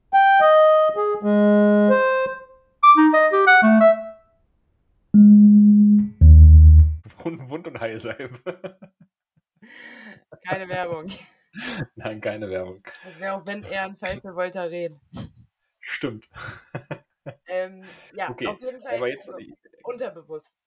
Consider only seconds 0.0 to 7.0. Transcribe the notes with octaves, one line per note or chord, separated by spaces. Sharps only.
G5
D#5
G#4
G#3
C5
D6
D#4
D#5
G4
F#5
A3
E5
G#3
D#2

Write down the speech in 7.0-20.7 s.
Wund- und Heilsalbe. Keine Werbung. Nein, keine Werbung. Wäre auch wenn er ein Pfeife wollte reden. Stimmt. Ähm, ja, okay. auf jeden Fall Aber jetzt, also, unterbewusst.